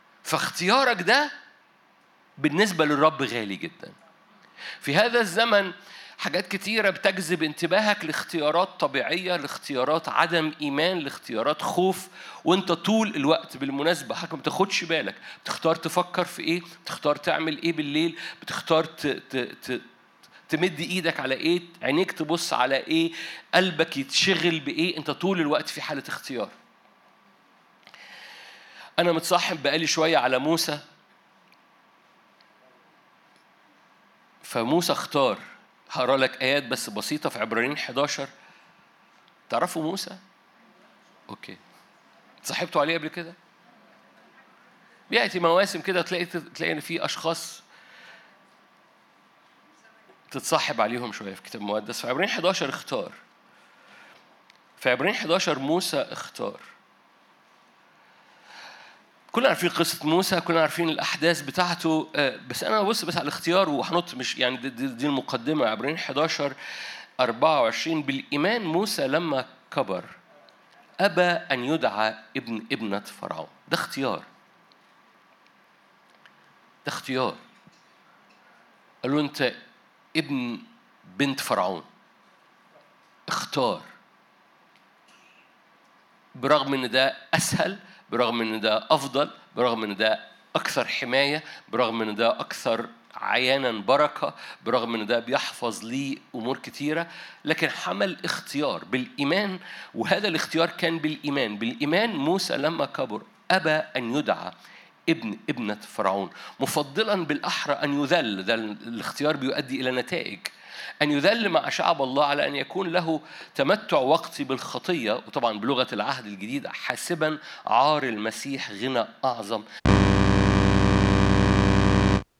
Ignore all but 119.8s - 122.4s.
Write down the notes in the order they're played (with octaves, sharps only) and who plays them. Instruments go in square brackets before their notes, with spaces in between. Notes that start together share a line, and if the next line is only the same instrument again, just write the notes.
[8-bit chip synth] B1 G2